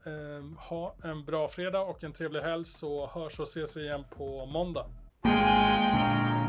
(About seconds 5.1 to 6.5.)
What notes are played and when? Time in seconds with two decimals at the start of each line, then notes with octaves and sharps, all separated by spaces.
5.25 G#1 G#3 A#3 D4 F4 G5 G#5
5.93 A#2 D3 C#5 F5 A#5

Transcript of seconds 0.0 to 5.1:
Eh, ha en bra fredag och en trevlig helg så hörs och ses igen på måndag.